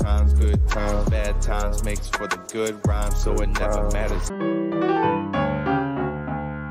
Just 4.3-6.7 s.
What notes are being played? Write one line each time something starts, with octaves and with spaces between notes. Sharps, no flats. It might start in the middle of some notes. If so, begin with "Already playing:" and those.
Already playing: G3
E3 C#5
E3 D5
F#4
G4
A4
G2 B4
D2 C#5
C#3 G4
D2 F#4
D2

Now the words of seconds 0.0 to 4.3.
times, good times, bad times makes for the good rhymes. So it never matters.